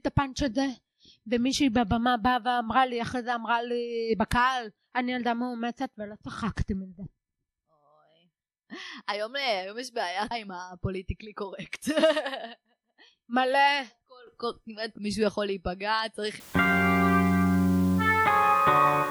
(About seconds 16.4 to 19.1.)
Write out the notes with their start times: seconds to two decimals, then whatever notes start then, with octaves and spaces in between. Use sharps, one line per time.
16.55 F#2 G4 F5
17.98 A4
18.27 F3 G#4 C#5 G#5 D#6
18.67 D3 F#4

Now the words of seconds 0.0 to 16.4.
את הפאנץ' הזה, ומישהי בבמה באה ואמרה לי, אחרי זה אמרה לי בקהל, אני ילדה מאומצת ולא צחקתי מזה. היום, היום יש בעיה עם הפוליטיקלי קורקט. מלא. כל, כל, נראית מישהו יכול להיפגע, צריך